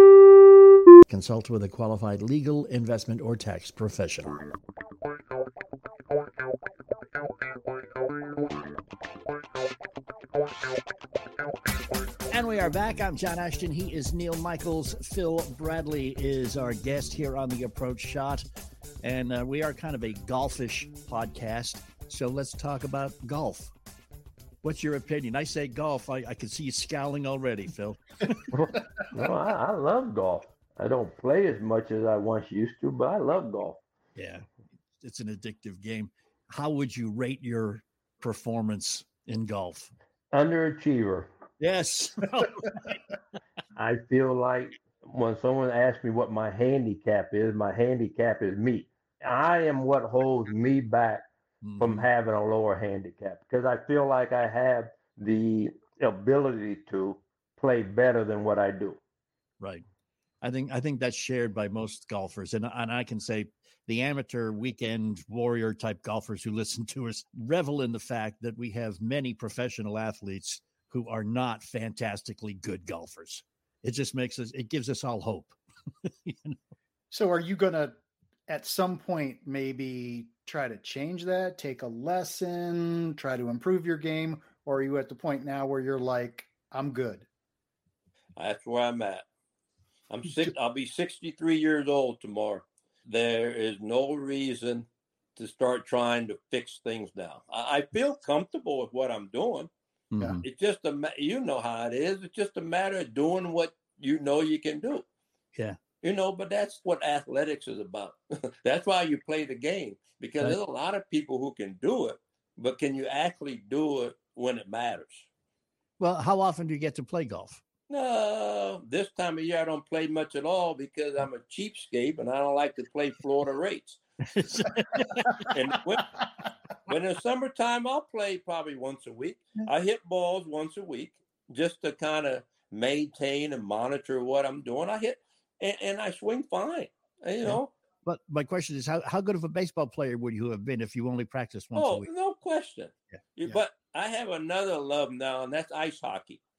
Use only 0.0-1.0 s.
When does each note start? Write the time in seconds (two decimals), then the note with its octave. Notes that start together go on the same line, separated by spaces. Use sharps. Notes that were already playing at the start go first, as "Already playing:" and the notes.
Already playing: G4
0.87 F4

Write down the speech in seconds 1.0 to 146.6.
Consult with a qualified legal investment or tax professional. And we are back. I'm John Ashton. He is Neal Michaels. Phil Bradley is our guest here on the Approach Shot. And uh, we are kind of a golfish podcast. So let's talk about golf. What's your opinion? I say golf. I, I can see you scowling already, Phil. no, I, I love golf. I don't play as much as I once used to, but I love golf. Yeah, it's an addictive game. How would you rate your performance in golf? Underachiever. Yes. I feel like when someone asks me what my handicap is, my handicap is me. I am what holds me back mm-hmm. from having a lower handicap because I feel like I have the ability to play better than what I do. Right. I think I think that's shared by most golfers, and and I can say the amateur weekend warrior type golfers who listen to us revel in the fact that we have many professional athletes who are not fantastically good golfers. It just makes us it gives us all hope. you know? So, are you going to at some point maybe try to change that, take a lesson, try to improve your game, or are you at the point now where you're like, I'm good? That's where I'm at. I'm six, I'll be 63 years old tomorrow. There is no reason to start trying to fix things now. I, I feel comfortable with what I'm doing. Mm-hmm. It's just a you know how it is. It's just a matter of doing what you know you can do. Yeah. You know, but that's what athletics is about. that's why you play the game because right. there's a lot of people who can do it, but can you actually do it when it matters? Well, how often do you get to play golf? No, this time of year I don't play much at all because I'm a cheapskate and I don't like to play Florida rates. and when in summertime, I'll play probably once a week. I hit balls once a week just to kind of maintain and monitor what I'm doing. I hit and, and I swing fine, you know. But my question is, how, how good of a baseball player would you have been if you only practiced once oh, a week? Oh, no question. Yeah. Yeah. But I have another love now, and that's ice hockey.